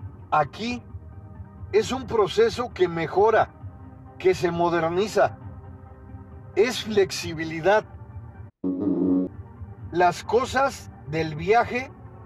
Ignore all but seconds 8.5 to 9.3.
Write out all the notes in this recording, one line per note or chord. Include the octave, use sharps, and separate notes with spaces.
F#2
G#2
F#2
F2
F#2